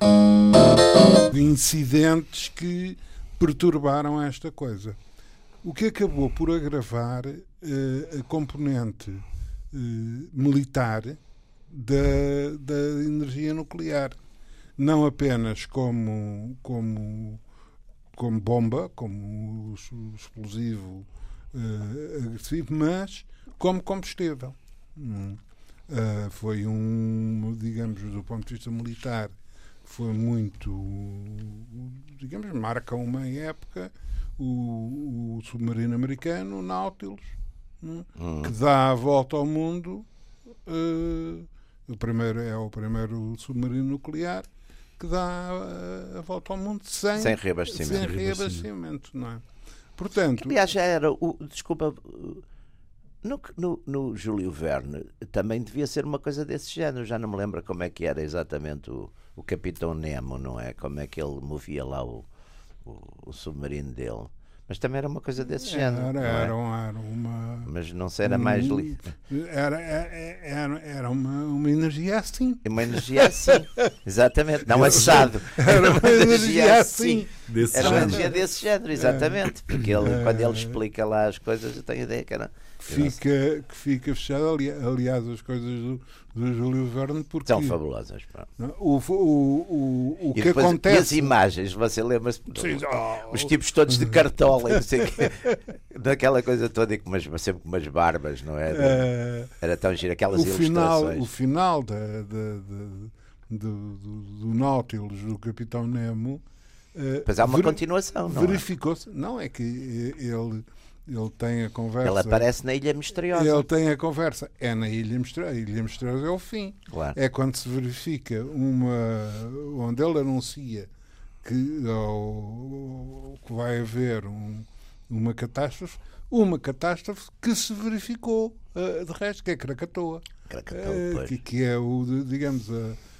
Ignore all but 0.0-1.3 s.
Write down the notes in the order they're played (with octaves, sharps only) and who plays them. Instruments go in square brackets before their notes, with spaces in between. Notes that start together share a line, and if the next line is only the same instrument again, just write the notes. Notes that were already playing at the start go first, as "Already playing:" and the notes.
[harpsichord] G#2 G#3
D#2 A#2 A3 C4 D#4 E4
F4 A4 C5 D#5
C3 E3 F#3 G#3 B3 C#4
D#4 C5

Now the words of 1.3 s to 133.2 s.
de incidentes que perturbaram esta coisa. O que acabou por agravar uh, a componente uh, militar da, da energia nuclear. Não apenas como, como, como bomba, como explosivo uh, agressivo, mas como combustível. Hum. uh, foi um, digamos, do ponto de vista militar, foi muito, digamos, marca uma época o, o submarino americano, o Nautilus, hum. que dá a volta ao mundo. Uh, o primeiro é o primeiro submarino nuclear que dá a, a volta ao mundo sem, sem reabastecimento. Sem reabastecimento, não é? Portanto, aliás, já era o, desculpa, no, no, no, Júlio Verne também devia ser uma coisa desse género. Já não me lembro como é que era exatamente o, o Capitão Nemo, não é? Como é que ele movia lá o, o, o submarino dele. Mas também era uma coisa desse era, género. Era, é? era, uma. Mas não era mais. Li... Era, era, era uma, uma energia assim. Uma energia assim. Exatamente. Não assado. Era uma energia assim. Desse era uma energia desse género, exatamente. Porque ele, quando ele explica lá as coisas, eu tenho ideia que era fica, que fica fechado. Aliás, as coisas do, do Júlio Verne porque são fabulosas. O, o, o, o que depois, acontece. as imagens, você lembra-se? Oh, os tipos todos de cartola, não sei daquela coisa toda, com umas, sempre com umas barbas, não é? Uh, Era tão giro, aquelas o final, o final da, da, da do, do, do Nautilus, do Capitão Nemo. Uh, Mas há uma continuação, não é? Verificou-se. Não, é que ele ele tem a conversa. Ele aparece na Ilha Misteriosa. Ele tem a conversa. É na Ilha Misteriosa. A Ilha Misteriosa é o fim. Claro. É quando se verifica uma. onde ele anuncia que, ou, que vai haver um, uma catástrofe. Uma catástrofe que se verificou uh, de resto, que é Krakatoa. Krakatoa, uh, que, que, é o, digamos, a,